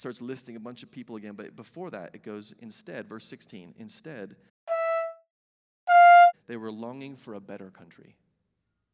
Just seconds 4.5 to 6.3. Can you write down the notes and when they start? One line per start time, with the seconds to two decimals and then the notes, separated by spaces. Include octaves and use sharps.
4.69 E5
5.89 F5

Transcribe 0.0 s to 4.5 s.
starts listing a bunch of people again, but before that, it goes instead, verse 16. Instead,